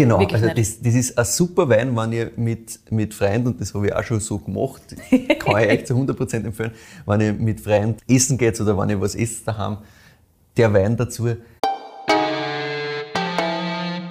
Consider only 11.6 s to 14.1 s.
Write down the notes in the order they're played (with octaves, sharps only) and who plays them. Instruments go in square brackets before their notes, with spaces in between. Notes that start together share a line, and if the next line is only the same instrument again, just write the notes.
[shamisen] G5
[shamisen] D#4 F#4 G#4 [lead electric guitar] A4 F#5
[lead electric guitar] F3 [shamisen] G4
[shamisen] E3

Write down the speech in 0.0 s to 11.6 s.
genau, Wirklich also das, das ist ein super Wein, wenn ihr mit, mit Freunden, und das habe ich auch schon so gemacht, kann ich euch zu 100% empfehlen, wenn ihr mit Freunden essen geht oder wenn ihr was esst daheim, der Wein dazu,